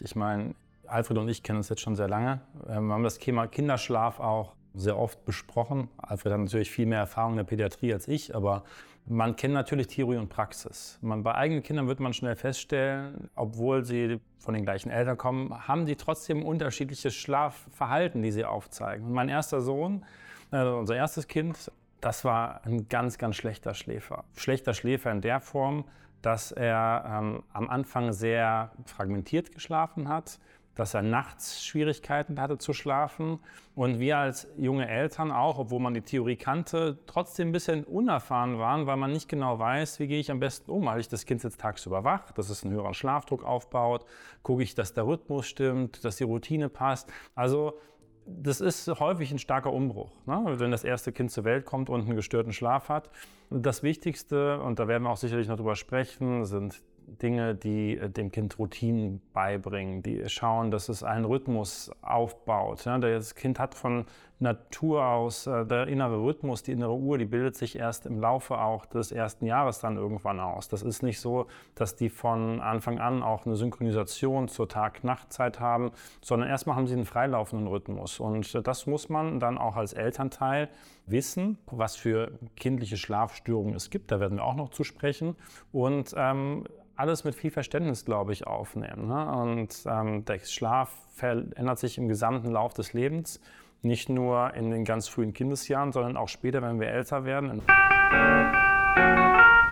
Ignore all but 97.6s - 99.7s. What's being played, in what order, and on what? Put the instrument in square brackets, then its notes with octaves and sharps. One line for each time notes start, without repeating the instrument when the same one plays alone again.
[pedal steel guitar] G4
G4
D3 F#3 A#3 C#4 G4
G4
F3 A#3 C#4 F#4
F#4
A4
A#4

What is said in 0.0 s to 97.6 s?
Ich meine, Alfred und ich kennen uns jetzt schon sehr lange. Ähm, wir haben das Thema Kinderschlaf auch sehr oft besprochen. Alfred hat natürlich viel mehr Erfahrung in der Pädiatrie als ich, aber man kennt natürlich Theorie und Praxis. Man, bei eigenen Kindern wird man schnell feststellen, obwohl sie von den gleichen Eltern kommen, haben die trotzdem unterschiedliches Schlafverhalten, die sie aufzeigen. Und mein erster Sohn, also unser erstes Kind, das war ein ganz, ganz schlechter Schläfer. Schlechter Schläfer in der Form, dass er ähm, am Anfang sehr fragmentiert geschlafen hat, dass er nachts Schwierigkeiten hatte zu schlafen. Und wir als junge Eltern auch, obwohl man die Theorie kannte, trotzdem ein bisschen unerfahren waren, weil man nicht genau weiß, wie gehe ich am besten um. Halte ich das Kind jetzt tagsüber wach, dass es einen höheren Schlafdruck aufbaut? Gucke ich, dass der Rhythmus stimmt, dass die Routine passt? Also das ist häufig ein starker Umbruch, ne? wenn das erste Kind zur Welt kommt und einen gestörten Schlaf hat. Das Wichtigste, und da werden wir auch sicherlich noch drüber sprechen, sind Dinge, die äh, dem Kind Routinen beibringen, die schauen, dass es einen Rhythmus aufbaut. Das Kind hat von Natur aus äh, der innere Rhythmus, die innere Uhr, die bildet sich erst im Laufe auch des ersten Jahres dann irgendwann aus. Das ist nicht so, dass die von Anfang an auch eine Synchronisation zur Tag-Nacht-Zeit haben, sondern erstmal haben sie einen freilaufenden Rhythmus. Und das muss man dann auch als Elternteil wissen, was für kindliche Schlafstörungen es gibt. Da werden wir auch noch zu sprechen. Und ähm, alles mit viel Verständnis, glaube ich, aufnehmen. Ne? Und ähm, der Schlaf verändert sich im gesamten Lauf des Lebens. Nicht nur in den ganz frühen Kindesjahren, sondern auch später, wenn wir älter werden, in